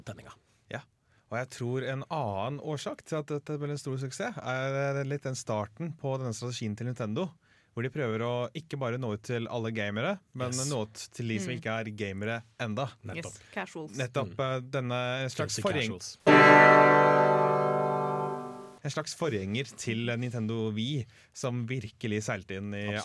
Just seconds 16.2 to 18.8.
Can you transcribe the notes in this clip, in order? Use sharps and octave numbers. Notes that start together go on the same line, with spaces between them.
B2 D3 G3